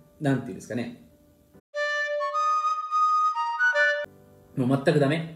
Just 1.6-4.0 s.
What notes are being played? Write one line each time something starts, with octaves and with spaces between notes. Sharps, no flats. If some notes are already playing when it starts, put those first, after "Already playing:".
D5
C#6
D#6
D#6
A#5
F#6
D5